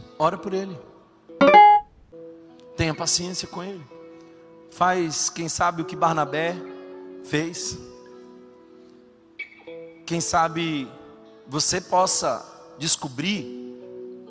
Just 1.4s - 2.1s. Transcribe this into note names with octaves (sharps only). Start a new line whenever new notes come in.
C#4
D5
G#4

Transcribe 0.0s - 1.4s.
Ora por ele.